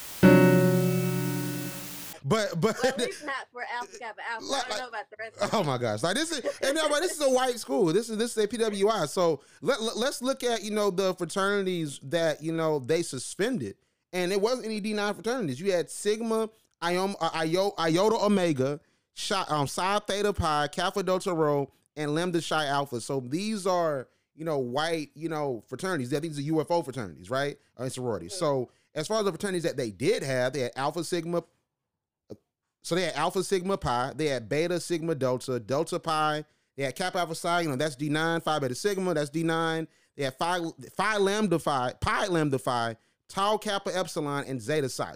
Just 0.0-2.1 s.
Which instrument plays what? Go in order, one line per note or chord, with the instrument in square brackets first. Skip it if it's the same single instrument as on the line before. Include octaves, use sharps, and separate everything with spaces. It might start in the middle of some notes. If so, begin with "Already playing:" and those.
[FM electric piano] C3 F3 D4 [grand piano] F#3